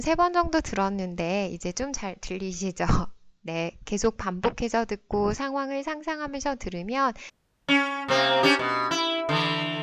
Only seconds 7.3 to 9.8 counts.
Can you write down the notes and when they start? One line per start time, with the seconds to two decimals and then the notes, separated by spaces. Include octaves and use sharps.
7.68 C#4
8.08 C3 A#3 C4
8.43 C#4 D4 G4
8.59 B2
8.91 E4
9.29 D3 E3